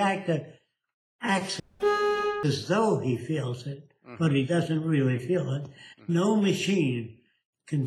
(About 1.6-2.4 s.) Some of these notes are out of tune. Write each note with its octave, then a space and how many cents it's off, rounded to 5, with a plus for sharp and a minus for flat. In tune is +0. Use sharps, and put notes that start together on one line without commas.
G#4 -5